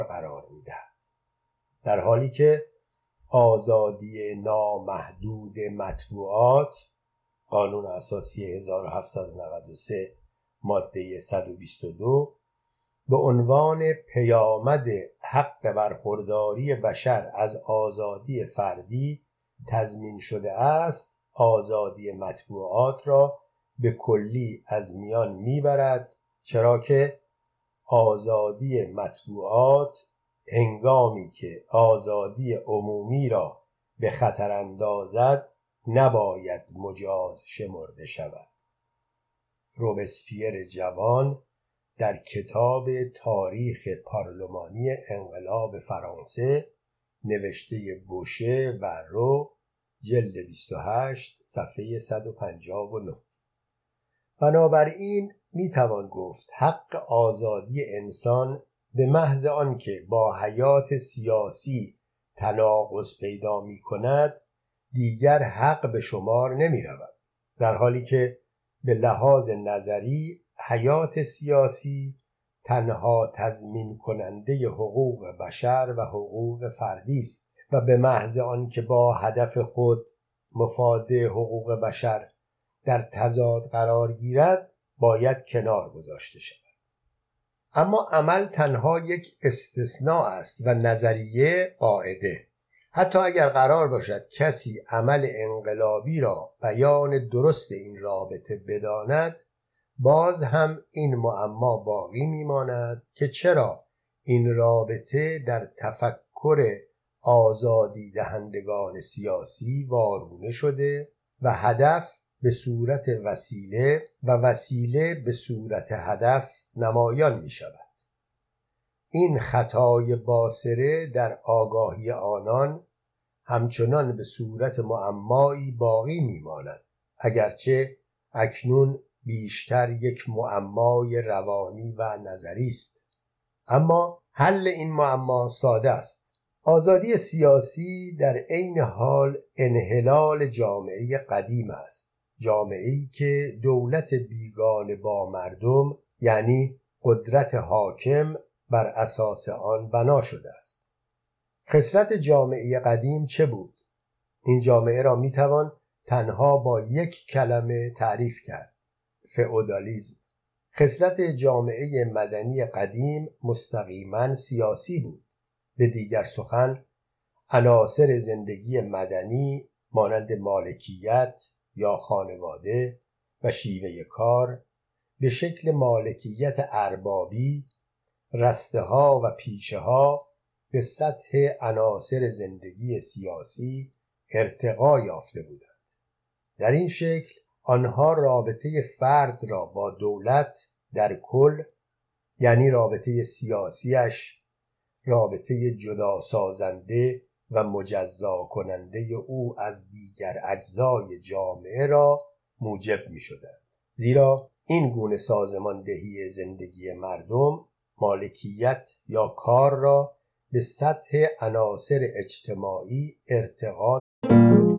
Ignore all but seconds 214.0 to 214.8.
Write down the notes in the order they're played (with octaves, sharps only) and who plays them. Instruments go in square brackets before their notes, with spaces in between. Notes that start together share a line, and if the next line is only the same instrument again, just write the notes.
[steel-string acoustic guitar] C4
[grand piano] A#2 [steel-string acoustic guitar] G3 A#3
[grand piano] F3 G#3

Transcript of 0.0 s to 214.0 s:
قرار می دهد. در حالی که آزادی نامحدود مطبوعات قانون اساسی 1793 ماده 122 به عنوان پیامد حق برخورداری بشر از آزادی فردی تضمین شده است آزادی مطبوعات را به کلی از میان می‌برد چرا که آزادی مطبوعات هنگامی که آزادی عمومی را به خطر اندازد نباید مجاز شمرده شود. روبسپیر جوان در کتاب تاریخ پارلمانی انقلاب فرانسه نوشته بوشه و رو جلد 28 صفحه 159 بنابراین می توان گفت حق آزادی انسان به محض آنکه با حیات سیاسی تناقض پیدا می کند دیگر حق به شمار نمی رود در حالی که به لحاظ نظری حیات سیاسی تنها تضمین کننده حقوق بشر و حقوق فردی است و به محض آنکه با هدف خود مفاد حقوق بشر در تضاد قرار گیرد باید کنار گذاشته شود. اما عمل تنها یک استثناء است و نظریه قاعده. حتی اگر قرار باشد کسی عمل انقلابی را بیان درست این رابطه بداند باز هم این معما باقی میماند که چرا این رابطه در تفکر آزادی دهندگان سیاسی وارونه شده و هدف به صورت وسیله و وسیله به صورت هدف نمایان می شود این خطای باسره در آگاهی آنان همچنان به صورت معمایی باقی میماند اگرچه اکنون بیشتر یک معمای روانی و نظری است. اما حل این معما ساده است. آزادی سیاسی در عین حال انحلال جامعه قدیم است. جامعه ای که دولت بیگانه با مردم یعنی قدرت حاکم بر اساس آن بنا شده است. خسرت جامعه قدیم چه بود؟ این جامعه را می‌توان تنها با یک کلمه تعریف کرد. فئودالیزم. خسرت جامعه مدنی قدیم مستقیما سیاسی بود. به دیگر سخن عناصر زندگی مدنی مانند مالکیت یا خانواده و شیوه کار به شکل مالکیت اربابی رسته ها و پیچه ها به سطح عناصر زندگی سیاسی ارتقا یافته بودند. در این شکل آنها رابطه فرد را با دولت در کل یعنی رابطه سیاسیش رابطه جدا سازنده و مجزا کننده او از دیگر اجزای جامعه را موجب می شدند. زیرا این گونه سازماندهی زندگی مردم مالکیت یا کار را به سطح عناصر اجتماعی ارتقا